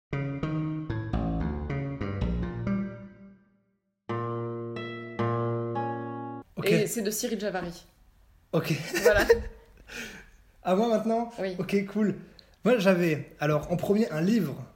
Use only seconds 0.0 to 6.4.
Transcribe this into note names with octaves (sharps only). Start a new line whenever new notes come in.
C#3
D#3
A2
A1
D2
C#3
G2
A#1
A#2
G3
A#2
E5
A#2
C#4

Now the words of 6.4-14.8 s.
Et c'est de Cyril Javary. Ok. Voilà. À moi maintenant Oui. Ok, cool. Moi, j'avais, alors, en premier, un livre.